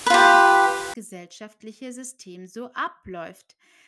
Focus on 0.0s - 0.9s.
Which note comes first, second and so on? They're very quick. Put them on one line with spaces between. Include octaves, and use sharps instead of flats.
B4 F4 G4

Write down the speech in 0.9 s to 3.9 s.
gesellschaftliche System so abläuft.